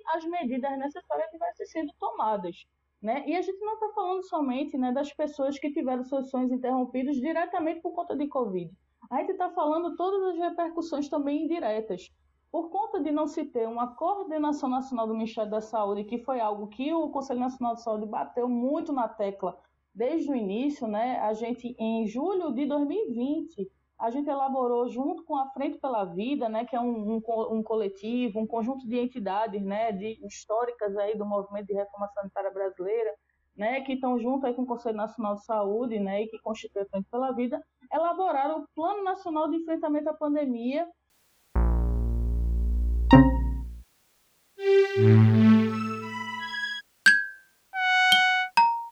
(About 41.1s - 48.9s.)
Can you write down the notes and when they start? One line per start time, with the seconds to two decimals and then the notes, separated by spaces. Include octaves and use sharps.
41.55 A#1
43.11 C#3 C4 A#5
44.57 G4
44.96 A2
45.31 A3
45.63 E6
46.00 B5
46.38 G#6
47.06 G6 G#6
47.76 F#5
48.12 G7
48.57 A#5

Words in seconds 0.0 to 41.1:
as medidas necessárias tivessem sido tomadas. Né? E a gente não está falando somente né, das pessoas que tiveram seus sonhos interrompidos diretamente por conta de Covid. A gente está falando todas as repercussões também indiretas. Por conta de não se ter uma coordenação nacional do Ministério da Saúde, que foi algo que o Conselho Nacional de Saúde bateu muito na tecla desde o início, né? A gente, em julho de 2020, a gente elaborou junto com a Frente pela Vida, né, que é um, um, um, coletivo, um conjunto de entidades, né, de históricas aí do movimento de reforma sanitária brasileira, né, que estão junto aí com o Conselho Nacional de Saúde, né, e que constitui a Frente pela Vida, elaboraram o Plano Nacional de Enfrentamento à Pandemia,